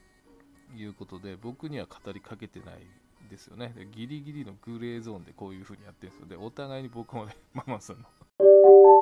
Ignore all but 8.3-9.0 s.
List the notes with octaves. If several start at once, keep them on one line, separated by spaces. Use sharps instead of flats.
G4 D5
G4 F#5
A5